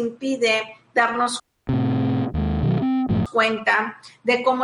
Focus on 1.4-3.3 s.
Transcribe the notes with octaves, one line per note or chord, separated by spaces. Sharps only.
A2 C3
D#2 G#3
B2 D#3 F3 F#3
C4
G1 F#2 A2 F3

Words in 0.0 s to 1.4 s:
impide darnos